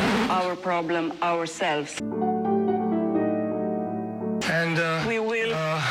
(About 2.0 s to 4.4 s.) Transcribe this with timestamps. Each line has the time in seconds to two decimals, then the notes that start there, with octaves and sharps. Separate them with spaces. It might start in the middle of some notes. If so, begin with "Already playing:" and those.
Already playing: A2 D4
2.10 F#3 A3
2.21 F#4 F#5
2.45 A2 G4 G5
2.68 F#4 F#5
2.80 F#3 A3
2.91 E4 E5
3.15 A2 D#4 D#5
3.50 F#3 A3
3.86 A2
4.20 F#3 A3